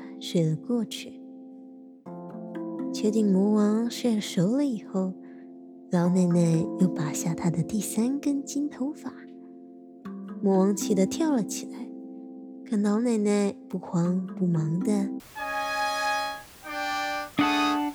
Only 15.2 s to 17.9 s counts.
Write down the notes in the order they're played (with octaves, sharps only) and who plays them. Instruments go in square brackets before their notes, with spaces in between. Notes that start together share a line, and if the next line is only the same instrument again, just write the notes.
[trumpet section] C#4 D#5 G#5
D4 D5 G5
[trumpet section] A3 G#4 D#6 [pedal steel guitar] D4 F#5 A5